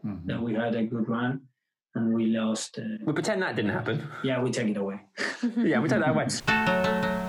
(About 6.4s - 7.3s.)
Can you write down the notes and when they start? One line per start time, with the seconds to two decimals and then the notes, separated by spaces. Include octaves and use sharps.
6.47 A3 F#4 A4
6.66 F#3
6.84 A3
7.03 F#3